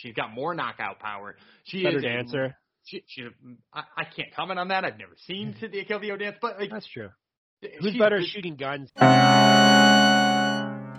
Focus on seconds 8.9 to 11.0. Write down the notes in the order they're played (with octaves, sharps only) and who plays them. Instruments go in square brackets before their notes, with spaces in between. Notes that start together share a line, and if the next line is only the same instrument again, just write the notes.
[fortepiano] C3 [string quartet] G#3 C#4 F#6 [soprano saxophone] F#5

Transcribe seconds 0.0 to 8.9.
She's got more knockout power. She is better is dancer. She, she, I, I can't comment on that. I've never seen Cynthia Calvillo dance, but like that's true. Who's better shooting guns?